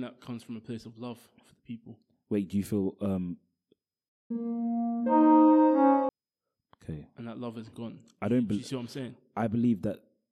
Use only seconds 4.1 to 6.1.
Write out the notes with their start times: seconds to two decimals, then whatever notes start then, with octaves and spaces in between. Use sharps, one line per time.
4.30 A#3
5.06 D#4 C5
5.70 C#4